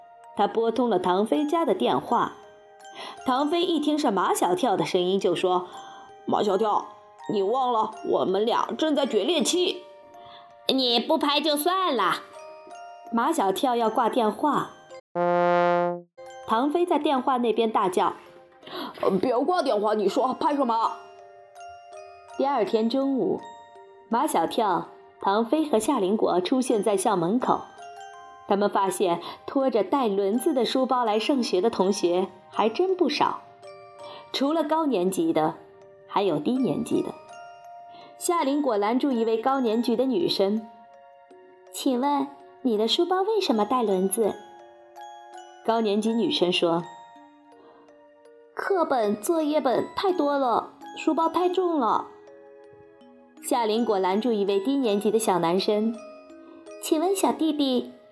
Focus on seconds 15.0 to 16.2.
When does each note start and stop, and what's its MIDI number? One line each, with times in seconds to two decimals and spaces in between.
15.16 15.97 53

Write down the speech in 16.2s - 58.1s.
唐飞在电话那边大叫：“不要挂电话！你说拍什么？”第二天中午，马小跳、唐飞和夏林果出现在校门口。他们发现拖着带轮子的书包来上学的同学还真不少，除了高年级的，还有低年级的。夏林果拦住一位高年级的女生：“请问你的书包为什么带轮子？”高年级女生说：“课本、作业本太多了，书包太重了。”夏林果拦住一位低年级的小男生：“请问小弟弟。”